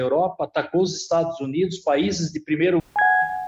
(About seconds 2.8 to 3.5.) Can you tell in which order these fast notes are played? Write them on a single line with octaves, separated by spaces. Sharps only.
G#5 G#6 F#5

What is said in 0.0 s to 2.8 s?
Europa, atacou os Estados Unidos, países de primeiro